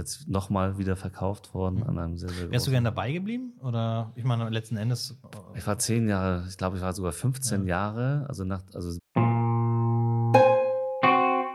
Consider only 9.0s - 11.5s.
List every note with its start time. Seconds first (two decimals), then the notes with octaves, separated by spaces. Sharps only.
9.17 A#2
10.34 C5 G#5
11.03 C4 F#4